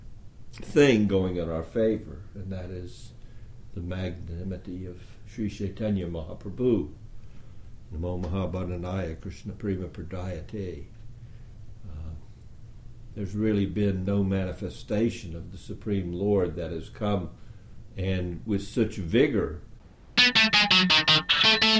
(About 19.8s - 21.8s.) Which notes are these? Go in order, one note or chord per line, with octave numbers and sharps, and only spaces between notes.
B3
A3
G#3
F#3
D#3
D#3
A3
A3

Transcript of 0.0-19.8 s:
thing going in our favor, and that is the magnanimity of Sri Chaitanya Mahaprabhu. Namo Mahabharanaya Krishna Prema Pradayate. There's really been no manifestation of the Supreme Lord that has come and with such vigor